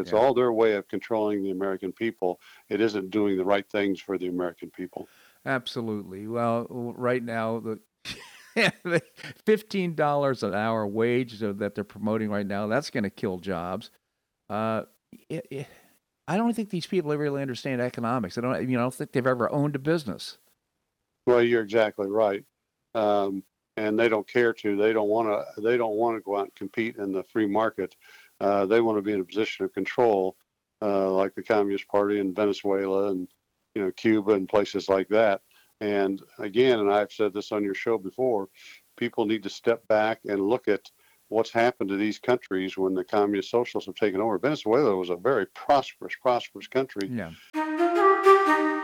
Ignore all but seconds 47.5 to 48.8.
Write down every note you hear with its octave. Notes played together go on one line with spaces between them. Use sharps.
D#4
F4
G#4
G4
G4
D#4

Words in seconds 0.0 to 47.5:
It's yeah. all their way of controlling the American people. It isn't doing the right things for the American people. Absolutely. Well, right now the fifteen dollars an hour wage that they're promoting right now that's going to kill jobs. Uh, it, it, I don't think these people really understand economics. I don't. You know, I don't think they've ever owned a business. Well, you're exactly right. Um, and they don't care to. They don't want to. They don't want to go out and compete in the free market. Uh, they want to be in a position of control, uh, like the Communist Party in Venezuela and you know Cuba and places like that. And again, and I've said this on your show before, people need to step back and look at what's happened to these countries when the communist socialists have taken over. Venezuela was a very prosperous, prosperous country, yeah.